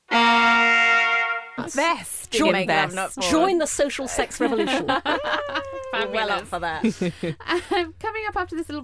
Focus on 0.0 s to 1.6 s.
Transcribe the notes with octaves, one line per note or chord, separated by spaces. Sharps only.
A#3 F#4 A#4 F5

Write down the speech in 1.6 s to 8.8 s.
us. invest in Join, Make Love Not Porn. join the social sex revolution. Fabulous. up for that. Um, coming up after this little